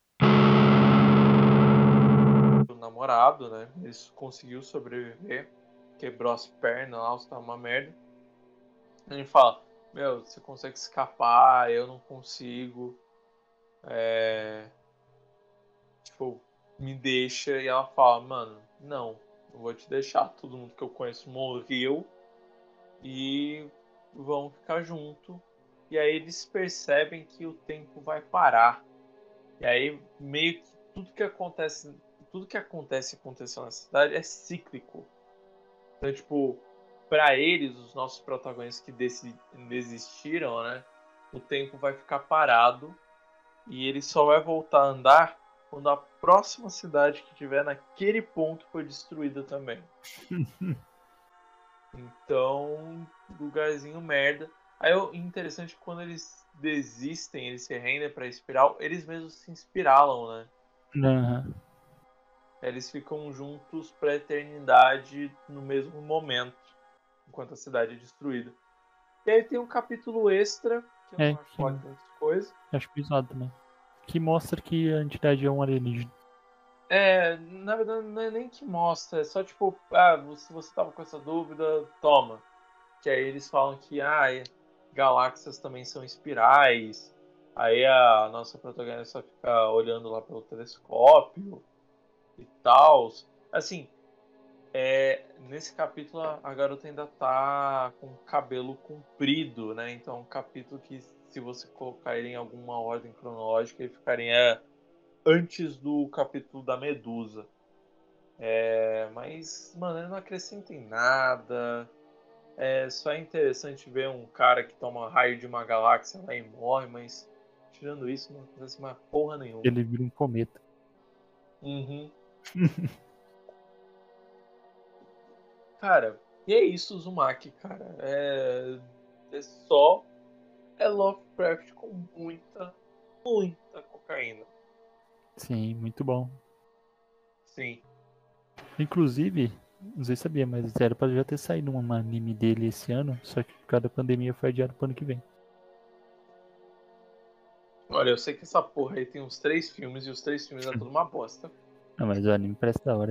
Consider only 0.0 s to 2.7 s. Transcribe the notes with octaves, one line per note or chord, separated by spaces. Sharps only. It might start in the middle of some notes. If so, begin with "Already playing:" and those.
C#3 G#3 A3 F#4